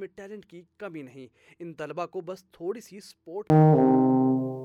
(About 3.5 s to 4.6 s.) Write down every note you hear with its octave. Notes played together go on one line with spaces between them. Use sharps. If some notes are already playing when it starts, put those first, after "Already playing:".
Already playing: D#3
C3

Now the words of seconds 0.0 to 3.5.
میں ٹیلنٹ کی کمی نہیں۔ ان طلبہ کو بس تھوڑی سی سپورٹ